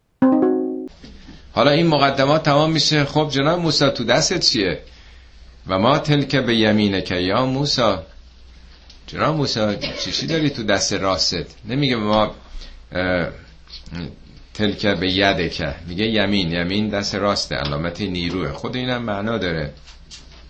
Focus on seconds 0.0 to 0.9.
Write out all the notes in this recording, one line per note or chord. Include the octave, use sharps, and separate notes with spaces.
C4
D#4
F#4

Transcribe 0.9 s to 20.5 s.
حالا این مقدمات تمام میشه. خب جناب موسی تو دستت چیه؟ و ما تلک به یمینه که یا موسی. چرا موسی چیشی داری تو دست راست نمیگه ما تلکه به یده که میگه یمین. یمین دست راسته. علامت نیروه. خود اینم معنا داره.